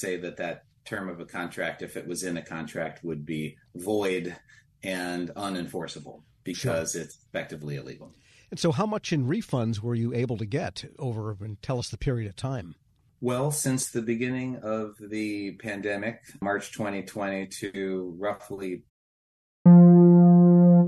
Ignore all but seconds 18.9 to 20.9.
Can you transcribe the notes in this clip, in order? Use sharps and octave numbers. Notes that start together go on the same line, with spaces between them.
F3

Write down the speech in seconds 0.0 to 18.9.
say that that term of a contract, if it was in a contract, would be void and unenforceable because sure. it's effectively illegal. And so, how much in refunds were you able to get over, and tell us the period of time? Well, since the beginning of the pandemic, March 2020 to roughly